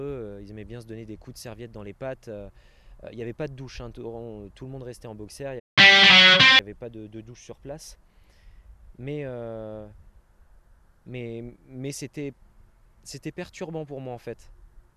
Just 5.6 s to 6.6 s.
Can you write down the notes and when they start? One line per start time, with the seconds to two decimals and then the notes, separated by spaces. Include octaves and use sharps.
5.78 G3
6.04 G3
6.10 F#3
6.41 C4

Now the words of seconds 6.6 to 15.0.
avait pas de, de douche sur place. Mais, mais, mais c'était, c'était perturbant pour moi en fait,